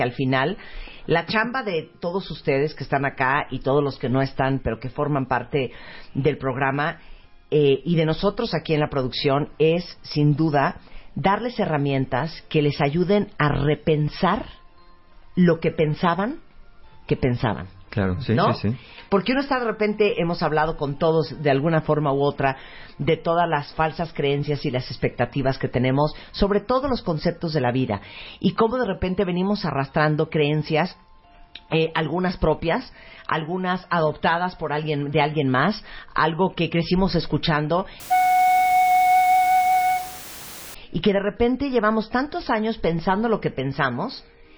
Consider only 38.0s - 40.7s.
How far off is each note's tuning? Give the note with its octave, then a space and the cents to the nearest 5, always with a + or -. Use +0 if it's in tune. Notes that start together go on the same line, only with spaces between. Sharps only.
F#5 -5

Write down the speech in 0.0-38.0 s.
al final la chamba de todos ustedes que están acá y todos los que no están, pero que forman parte del programa, eh, y de nosotros aquí en la producción, es, sin duda, darles herramientas que les ayuden a repensar lo que pensaban que pensaban. Claro, sí, ¿no? sí, sí. Porque uno está de repente, hemos hablado con todos de alguna forma u otra de todas las falsas creencias y las expectativas que tenemos sobre todos los conceptos de la vida y cómo de repente venimos arrastrando creencias eh, algunas propias, algunas adoptadas por alguien de alguien más, algo que crecimos escuchando